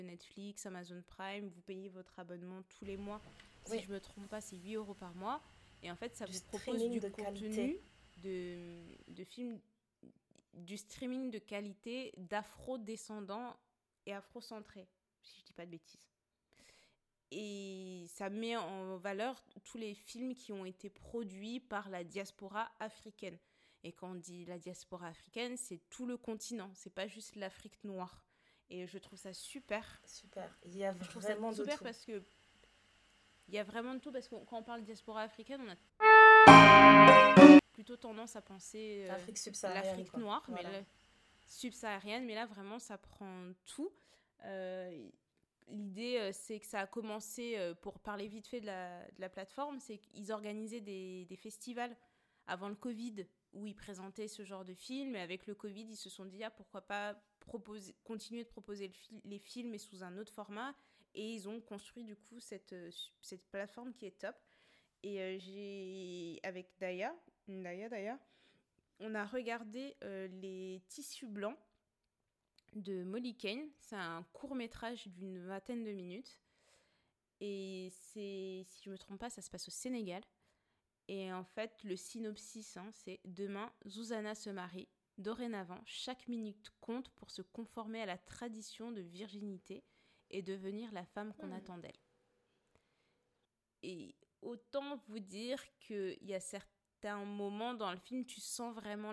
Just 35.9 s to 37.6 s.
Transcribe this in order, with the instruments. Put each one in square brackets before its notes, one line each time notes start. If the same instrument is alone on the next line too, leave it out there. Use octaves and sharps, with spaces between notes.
[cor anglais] A4
[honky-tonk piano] A1 G5 C6 [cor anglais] G#3
[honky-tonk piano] C5
F#3 C#4 D4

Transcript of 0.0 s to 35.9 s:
Netflix, Amazon Prime. Vous payez votre abonnement tous les mois. Si je ne me trompe pas, c'est 8 euros par mois. Et en fait, ça vous propose du contenu de, de films, du streaming de qualité d'afro-descendants et afro-centrés, si je ne dis pas de bêtises. Et ça met en valeur tous les films qui ont été produits par la diaspora africaine. Et quand on dit la diaspora africaine, c'est tout le continent, c'est pas juste l'Afrique noire. Et je trouve ça super. Super. Il y a vraiment je super parce que il y a vraiment de tout parce que quand on parle diaspora africaine, on a